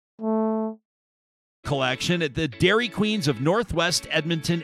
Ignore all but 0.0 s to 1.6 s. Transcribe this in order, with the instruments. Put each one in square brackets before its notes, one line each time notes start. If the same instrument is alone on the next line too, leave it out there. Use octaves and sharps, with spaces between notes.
[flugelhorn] A3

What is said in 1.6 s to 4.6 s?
collection at the Dairy Queens of Northwest Edmonton